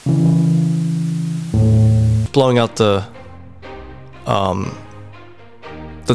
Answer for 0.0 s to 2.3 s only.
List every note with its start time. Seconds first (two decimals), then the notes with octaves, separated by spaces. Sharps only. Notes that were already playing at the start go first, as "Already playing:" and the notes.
0.06 C#3 E3
1.53 D#2 A2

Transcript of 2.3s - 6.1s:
blowing out the, um, the